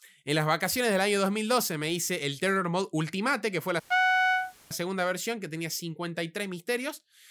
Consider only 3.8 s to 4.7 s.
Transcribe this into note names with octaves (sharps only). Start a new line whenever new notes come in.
F#5